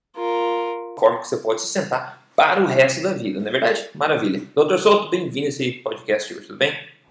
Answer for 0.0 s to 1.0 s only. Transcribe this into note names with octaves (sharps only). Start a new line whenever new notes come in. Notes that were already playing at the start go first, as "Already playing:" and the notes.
F4 A#4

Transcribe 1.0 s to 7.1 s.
forma que você pode sustentar para o resto da vida, não é verdade? Maravilha. Doutor Souto, bem-vindo a esse podcast hoje, tudo bem?